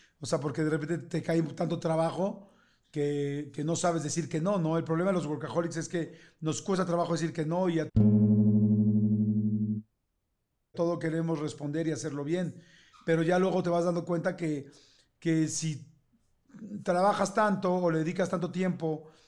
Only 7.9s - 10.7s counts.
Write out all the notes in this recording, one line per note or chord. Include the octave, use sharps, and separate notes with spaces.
A2 G#3